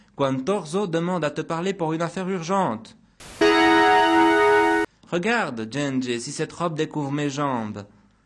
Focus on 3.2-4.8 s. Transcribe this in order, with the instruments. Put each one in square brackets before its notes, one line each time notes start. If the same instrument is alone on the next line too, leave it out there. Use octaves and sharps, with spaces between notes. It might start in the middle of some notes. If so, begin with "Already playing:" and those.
[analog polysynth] E4 G#4 F#5 A#5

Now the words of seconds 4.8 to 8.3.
Regarde, Genji, si cette robe découvre mes jambes.